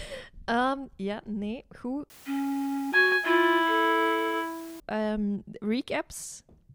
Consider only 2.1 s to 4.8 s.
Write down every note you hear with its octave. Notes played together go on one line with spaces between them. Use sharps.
C#4
F#4 G#5
E4 F4
A4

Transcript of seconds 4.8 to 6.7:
Ehm, recaps.